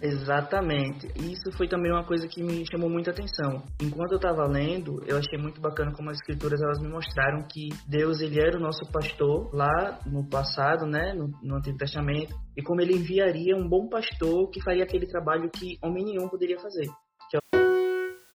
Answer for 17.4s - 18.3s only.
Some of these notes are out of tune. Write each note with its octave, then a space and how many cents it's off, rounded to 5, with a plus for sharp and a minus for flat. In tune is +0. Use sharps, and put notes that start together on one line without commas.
F#4 +0 B4 +0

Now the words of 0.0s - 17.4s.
Exatamente. Isso foi também uma coisa que me chamou muita atenção. Enquanto eu estava lendo, eu achei muito bacana como as Escrituras elas me mostraram que Deus ele era o nosso pastor lá no passado, né, no, no Antigo Testamento, e como ele enviaria um bom pastor que faria aquele trabalho que homem nenhum poderia fazer que é